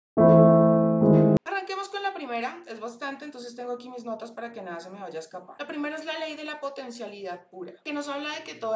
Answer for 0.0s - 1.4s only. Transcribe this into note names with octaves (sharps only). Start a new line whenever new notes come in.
E3 A3 C4 E4
D#3 G#3 C4 E4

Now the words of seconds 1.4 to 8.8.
Arranquemos con la primera, es bastante, entonces tengo aquí mis notas para que nada se me vaya a escapar. La primera es la ley de la potencialidad pura, que nos habla de que todo